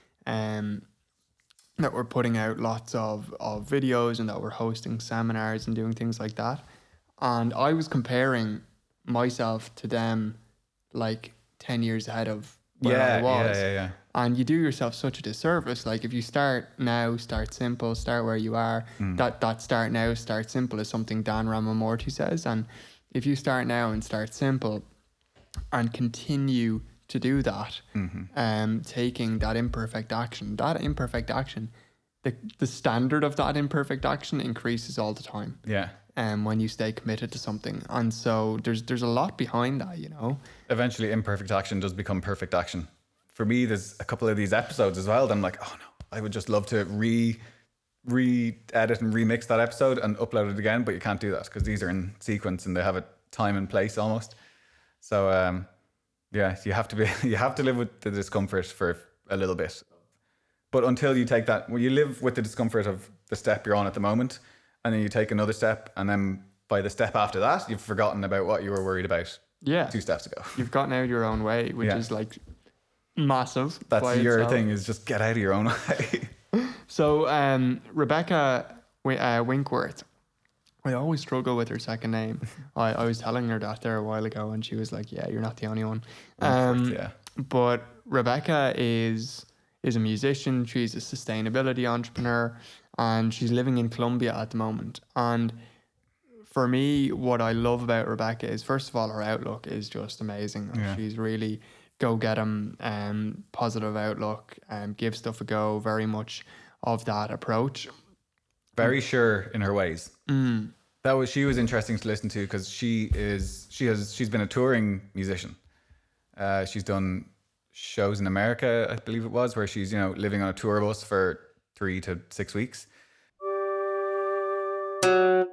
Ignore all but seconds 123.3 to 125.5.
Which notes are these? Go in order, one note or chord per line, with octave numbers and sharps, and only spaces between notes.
G4 D5 D6
F#3